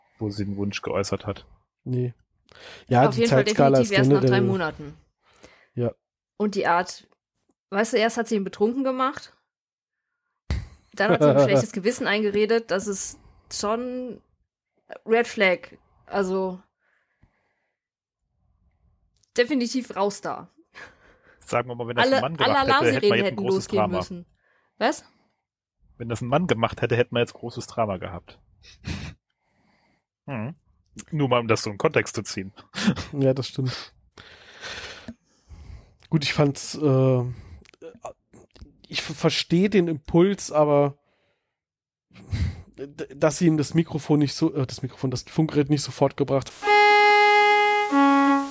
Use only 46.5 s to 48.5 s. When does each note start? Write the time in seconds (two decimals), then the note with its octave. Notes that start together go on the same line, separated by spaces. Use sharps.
46.65 G#4
47.91 C#4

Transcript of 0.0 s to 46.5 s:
wo sie den Wunsch geäußert hat. Nee. Ja, Auf die jeden Zeitskala Fall definitiv erst nach drei Monaten. Ja. Und die Art, weißt du, erst hat sie ihn betrunken gemacht, dann hat sie ein schlechtes Gewissen eingeredet, das ist schon Red Flag. Also definitiv raus da. Sagen wir mal, wenn das alle, ein Mann gemacht hätte, hätte man jetzt ein großes Drama. Müssen. Was? Wenn das ein Mann gemacht hätte, hätten wir jetzt großes Drama gehabt. Hm. Nur mal, um das so in Kontext zu ziehen. Ja, das stimmt. Gut, ich fand's, äh, ich verstehe den Impuls, aber dass sie ihm das Mikrofon nicht so, äh, das Mikrofon, das Funkgerät nicht sofort gebracht